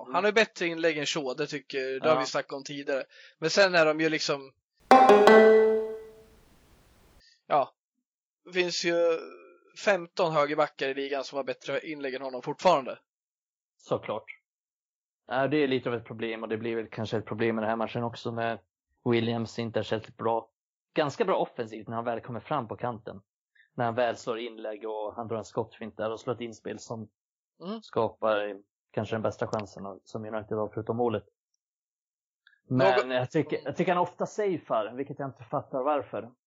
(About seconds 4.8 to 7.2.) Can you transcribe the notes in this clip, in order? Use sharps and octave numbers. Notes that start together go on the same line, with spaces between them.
C4
G#3
A3